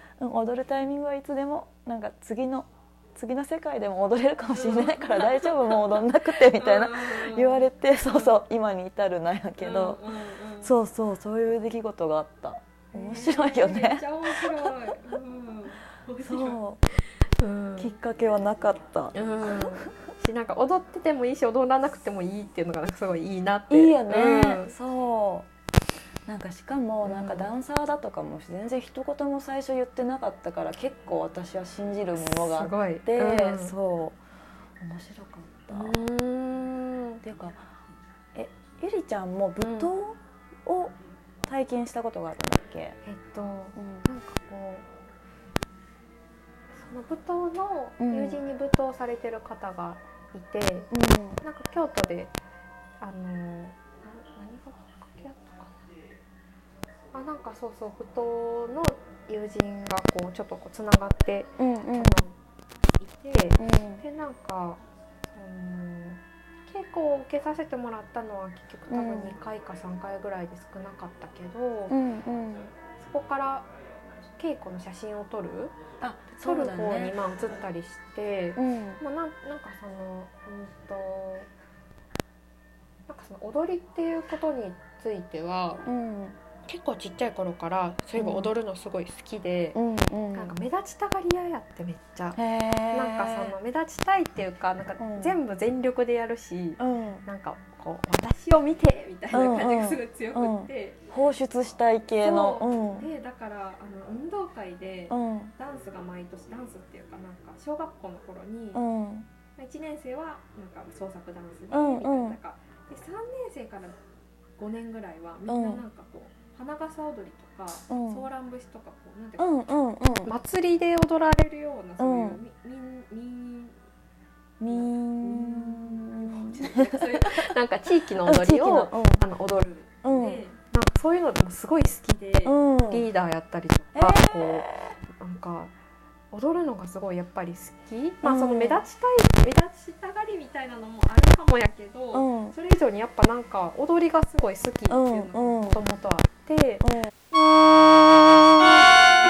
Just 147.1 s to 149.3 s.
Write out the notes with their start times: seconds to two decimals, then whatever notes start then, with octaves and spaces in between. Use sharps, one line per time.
147.34 D#4 C#6
148.61 F4 F#5